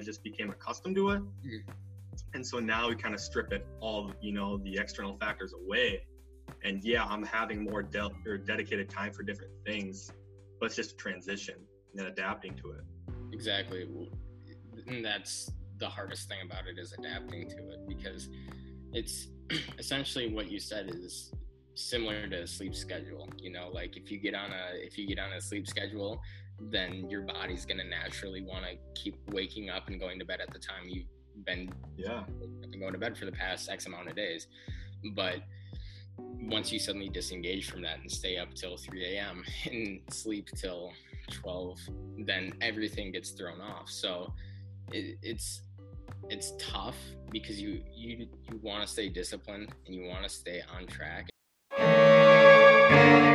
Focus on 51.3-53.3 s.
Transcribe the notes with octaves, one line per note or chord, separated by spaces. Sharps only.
D#3 A3 C#5 D6
D3 A#3